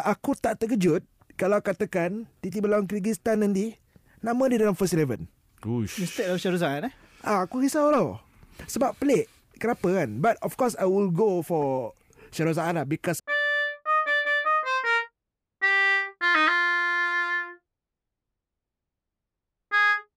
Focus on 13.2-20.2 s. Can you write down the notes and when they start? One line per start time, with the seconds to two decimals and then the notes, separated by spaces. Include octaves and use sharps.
13.28 D5
13.87 D#5
14.07 D5
14.26 D5
14.45 D#5
14.65 C5
14.84 A#4
15.62 G4
16.22 F4
16.35 D#4
16.47 F4
19.72 G#4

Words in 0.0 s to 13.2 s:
aku tak terkejut kalau katakan tiba-tiba lawan Kyrgyzstan nanti nama dia dalam first eleven. Ush. Instead of Syaruzan eh. Ah, aku risau tau. Sebab pelik. Kenapa kan? But of course I will go for Zahar lah because